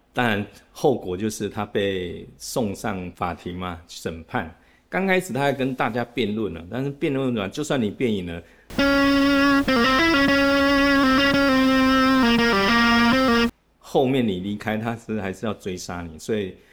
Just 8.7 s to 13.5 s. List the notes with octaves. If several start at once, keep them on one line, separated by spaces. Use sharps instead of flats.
C#4
C4
A#3
C4
E4
C#4
C#4
C4
C#4
C#4
C4
A#3
A#3
G3
A#3
C4
A#3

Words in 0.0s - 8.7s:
当然后果就是他被送上法庭嘛，审判。刚开始他还跟大家辩论了，但是辩论完，就算你辩赢了。